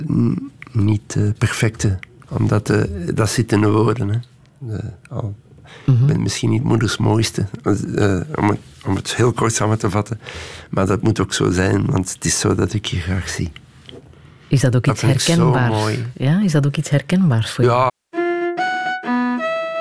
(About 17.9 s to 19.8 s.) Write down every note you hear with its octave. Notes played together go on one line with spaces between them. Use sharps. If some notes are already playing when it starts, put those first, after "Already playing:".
F4
F#5
B3
E5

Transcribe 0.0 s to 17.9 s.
niet eh, perfecte. Omdat eh, dat zit in de woorden. Hè. De- al, Ik ben misschien niet moeders mooiste, om, het, om het heel kort samen te vatten. Maar dat moet ook zo zijn, want het is zo dat ik je graag zie. Is dat ook Dat iets herkenbaars? Ja, is dat ook iets herkenbaars voor jou?